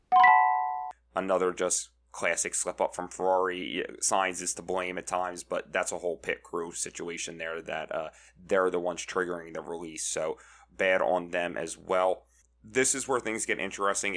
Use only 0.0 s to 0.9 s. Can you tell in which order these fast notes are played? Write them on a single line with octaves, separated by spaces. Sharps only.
F#5 C6 B5 B6 A5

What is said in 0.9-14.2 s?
Another just classic slip up from Ferrari. Sainz is to blame at times, but that's a whole pit crew situation there that uh, they're the ones triggering the release. So bad on them as well. This is where things get interesting.